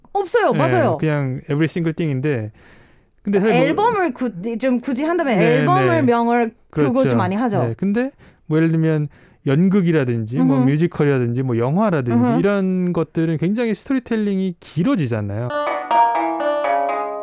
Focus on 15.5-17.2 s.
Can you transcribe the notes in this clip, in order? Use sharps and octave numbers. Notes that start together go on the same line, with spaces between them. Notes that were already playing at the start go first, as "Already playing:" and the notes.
Already playing: D4
B2
A#3
E3
D4
C#3
G#3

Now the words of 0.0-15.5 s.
없어요. 예, 맞아요. 그냥 every single thing인데 근데 뭐- 앨범을 구, 좀 굳이 한다면 네, 앨범을 네. 명을 두고 그렇죠. 좀 많이 하죠. 네, 근데 뭐 예를 들면 연극이라든지 뭐 음흠. 뮤지컬이라든지 뭐 영화라든지 음흠. 이런 것들은 굉장히 스토리텔링이 길어지잖아요.